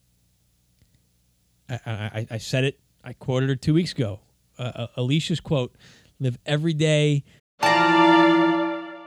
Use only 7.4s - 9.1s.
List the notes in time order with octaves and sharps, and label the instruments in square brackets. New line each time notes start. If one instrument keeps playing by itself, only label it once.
[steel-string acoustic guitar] E3 F3 [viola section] D5 F5 [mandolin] A5 A#5